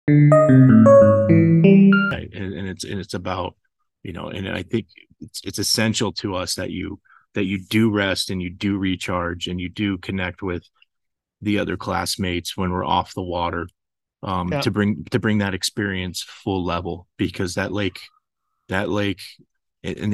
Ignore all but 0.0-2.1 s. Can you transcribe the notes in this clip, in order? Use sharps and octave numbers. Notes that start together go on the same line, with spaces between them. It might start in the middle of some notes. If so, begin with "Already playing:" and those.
D3
D#5
C3
A2
C#5
G#2
E3
G3
F6